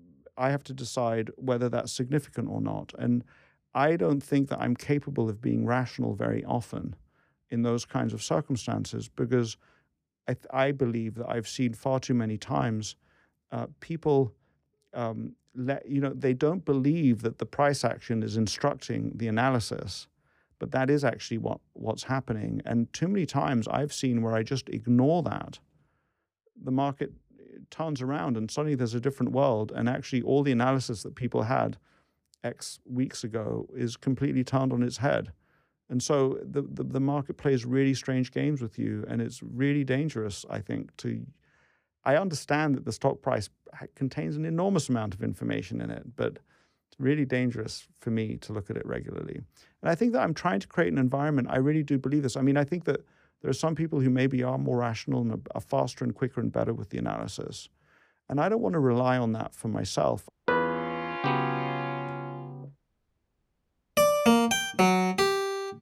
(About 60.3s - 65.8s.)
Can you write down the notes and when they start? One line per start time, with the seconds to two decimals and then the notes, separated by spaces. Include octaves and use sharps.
60.48 E2 C#4 F4 B4
61.24 C#3 F#3 B3 G4
63.97 D5
64.26 A#3
64.51 G5
64.79 F#3
65.19 G4